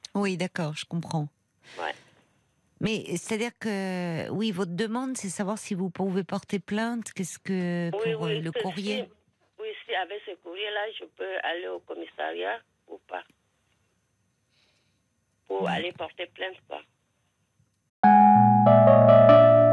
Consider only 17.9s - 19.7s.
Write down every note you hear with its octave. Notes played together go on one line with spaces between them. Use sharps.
G#3 F#5 G#5
A#2
A#2 D5 E5
C#5 D#5
A#2
D5 E5
D4 D5 E5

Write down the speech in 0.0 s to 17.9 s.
Oui, d'accord, je comprends. ouais. Mais c'est-à-dire que oui, votre demande, c'est savoir si vous pouvez porter plainte. Qu'est-ce que pour Oui, euh, oui, le courrier si- oui, si avec ce courrier-là, je peux aller au commissariat ou pas. Pour aller porter plainte, quoi.